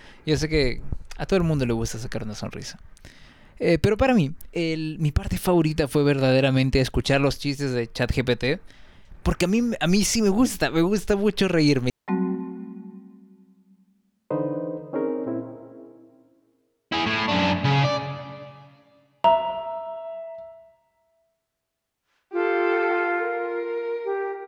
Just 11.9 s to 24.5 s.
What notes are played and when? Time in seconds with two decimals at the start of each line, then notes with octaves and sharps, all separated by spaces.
12.08 F#3 G3 A3 C4 F#4
14.30 D3 E3 D#4 B4 C5
14.93 C4 C#4 D#4 G#4 A#4
15.26 A#2 C4 E4
16.92 E4 G#4
17.06 A2
17.28 F#2 D4
17.64 C#3
17.84 D5
19.24 E5 A#5
22.33 F4 G4 A4
23.18 A#4
24.05 G4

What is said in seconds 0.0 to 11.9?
Yo sé que a todo el mundo le gusta sacar una sonrisa. Eh, pero para mí, mi parte favorita fue verdaderamente escuchar los chistes de ChatGPT. Porque a mí, a mí sí me gusta, me gusta mucho reírme.